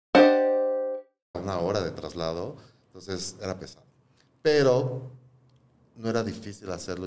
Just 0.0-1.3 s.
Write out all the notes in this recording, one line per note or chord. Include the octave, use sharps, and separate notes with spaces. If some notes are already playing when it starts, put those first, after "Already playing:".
D4 G4 C5 D#5 F#5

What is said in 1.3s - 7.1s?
una hora de traslado, entonces era pesado. Pero no era difícil hacerlo.